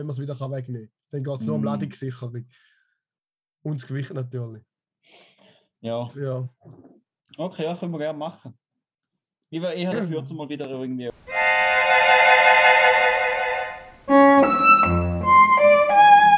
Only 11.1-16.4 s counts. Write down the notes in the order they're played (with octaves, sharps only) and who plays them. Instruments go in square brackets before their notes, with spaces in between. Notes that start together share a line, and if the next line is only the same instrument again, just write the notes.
[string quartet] C5 D#5 F5 F#5 G#5 A5
C#4
E6
F2
C6
D5
G#5